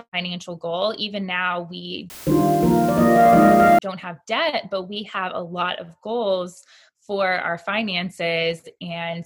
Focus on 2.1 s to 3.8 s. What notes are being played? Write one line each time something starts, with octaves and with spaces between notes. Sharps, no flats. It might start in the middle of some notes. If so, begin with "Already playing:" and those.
D#3 G3 D4 F4 C5
F3 A#3 F4 A#4
D5
F3 A#3 F4 D#5
F5
D5
F3 G#3 D#4 D#5
F5
D#5
F5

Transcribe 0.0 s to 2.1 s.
financial goal even now we